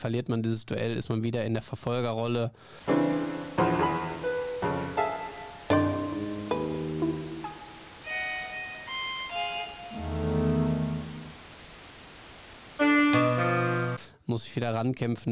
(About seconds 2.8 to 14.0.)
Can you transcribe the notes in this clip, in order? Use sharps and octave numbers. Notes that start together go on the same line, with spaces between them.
C#3 E3 C4 D4
A#1 E2 F3 C5 F#5 B5
E2 G#4 B5
B4
F2 C#3
G#4 E5 F5 A5
C2 G2 D#3 D4 D5 D#5 G5 C6
G#2 D#4
D#2 B4 G#5
E4
G#5 D#6
D#5 F#5
D#5
C6
G#4 F5
E2 D#3 A3
D4
B2
F3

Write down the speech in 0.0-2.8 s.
Verliert man dieses Duell, ist man wieder in der Verfolgerrolle,